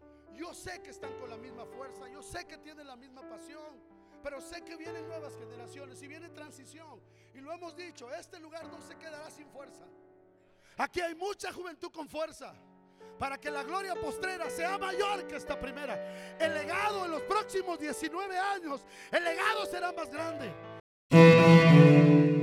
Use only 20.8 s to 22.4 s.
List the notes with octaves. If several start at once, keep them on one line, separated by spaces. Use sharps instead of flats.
E3
E3
D3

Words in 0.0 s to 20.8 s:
yo sé que están con la misma fuerza, yo sé que tienen la misma pasión, pero sé que vienen nuevas generaciones y viene transición. Y lo hemos dicho, este lugar no se quedará sin fuerza. Aquí hay mucha juventud con fuerza para que la gloria postrera sea mayor que esta primera. El legado en los próximos 19 años, el legado será más grande.